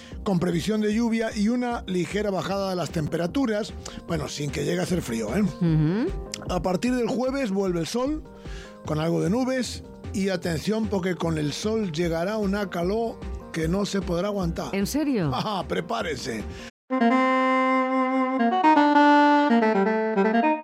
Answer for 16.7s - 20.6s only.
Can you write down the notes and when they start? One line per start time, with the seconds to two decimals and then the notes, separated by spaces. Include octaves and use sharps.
16.91 C4
17.01 A#3
17.10 C4
18.39 A#3
18.51 F#4
18.64 D#4
18.76 D4
18.95 D4
19.50 A#3
19.62 A3
19.74 G3
19.86 A3
20.16 G3
20.24 A3
20.33 A#3
20.43 D#4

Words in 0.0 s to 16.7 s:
con previsión de lluvia y una ligera bajada de las temperaturas, bueno, sin que llegue a hacer frío. ¿eh? A partir del jueves vuelve el sol, con algo de nubes, y atención porque con el sol llegará una calor que no se podrá aguantar. ¿En serio? Ajá, prepárese.